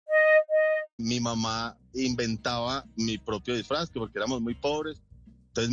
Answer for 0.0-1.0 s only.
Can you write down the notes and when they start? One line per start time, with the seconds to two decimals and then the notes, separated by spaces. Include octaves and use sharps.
0.08 D#5
0.50 D#5